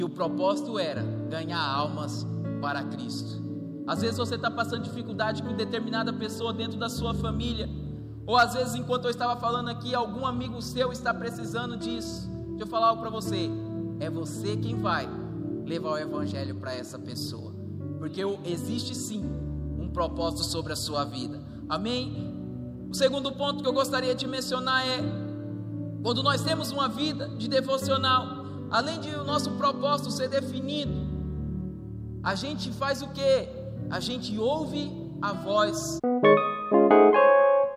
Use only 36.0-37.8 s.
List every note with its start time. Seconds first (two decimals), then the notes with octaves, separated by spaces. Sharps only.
36.04 B3
36.23 D#3 G#3 C#5 C#6 A6
36.37 D#6
36.72 G#3 C#4 F4
36.90 A3 D#4 G#4 C5 F#5
37.13 C5 C#5 G#5 C6